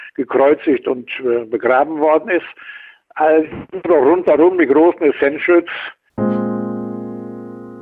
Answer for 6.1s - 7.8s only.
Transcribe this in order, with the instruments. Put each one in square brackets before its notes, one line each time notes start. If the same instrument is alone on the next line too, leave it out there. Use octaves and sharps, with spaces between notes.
[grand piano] A#2 G#3 C4